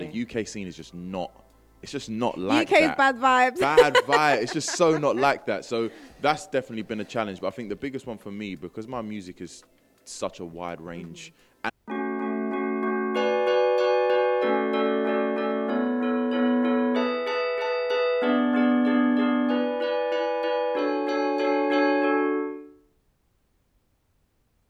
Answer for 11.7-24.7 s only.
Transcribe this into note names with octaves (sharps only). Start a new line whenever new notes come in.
A3 C#4 F#4
A3 C#4 F#4
A3 C#4 F#4
A3 C#4 F#4
F#4 B4 D5 G#5
F#4 B4 D5 G#5
F#4 B4 D5 G#5
F#4 B4 D5 G#5
A3 C#4 F#4 A4 D5
A3 C#4 F#4 A4 D5
A3 C#4 F#4 A4 D5
A3 C#4 F#4 A4 D5
B3 E4 A4 C#5
B3 E4 A4 C#5
B3 E4 A4 C#5
B3 E4 A4 C#5
G#4 B4 E5 A5
G#4 B4 E5 A5
G#4 B4 E5 A5
G#4 B4 E5 A5
B3 D4 G#4 D5
B3 D4 G#4 D5
B3 D4 G#4 D5
B3 D4 G#4 D5
E4 B4 D5 G#5
E4 B4 D5 G#5
E4 B4 D5 G#5
E4 B4 D5 G#5
D4 F#4 A4 C#5 G#5
D4 F#4 A4 C#5 G#5
D4 F#4 A4 C#5 G#5
D4 F#4 A4 C#5 G#5
D4 F#4 A4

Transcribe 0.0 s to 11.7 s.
The UK scene is just not. It's just not like UK's that. bad vibes. bad vibe. It's just so not like that. So that's definitely been a challenge. But I think the biggest one for me, because my music is such a wide range, Mm-hmm.